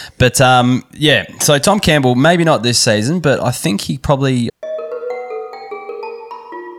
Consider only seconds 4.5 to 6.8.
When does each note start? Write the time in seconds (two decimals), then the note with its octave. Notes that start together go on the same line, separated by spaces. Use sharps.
4.63 D#5
4.78 A#4
4.92 B4
5.10 F#5
5.30 A4
5.53 G5
5.71 G#4
5.89 A#4
6.03 A5
6.31 B5
6.52 F4